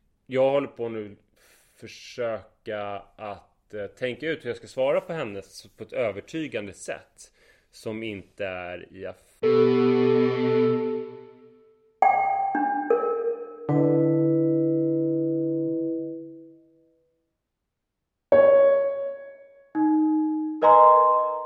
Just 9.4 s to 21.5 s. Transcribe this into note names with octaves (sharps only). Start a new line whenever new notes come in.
B2 G4 A4
G5
D4
A#4
D3 E4 B4 D#5
C#5
D#4
A#4 B4 D#5 G#5 A#5 C6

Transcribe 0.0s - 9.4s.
jag håller på nu försöka att eh, tänka ut hur jag ska svara på henne s- på ett övertygande sätt som inte är i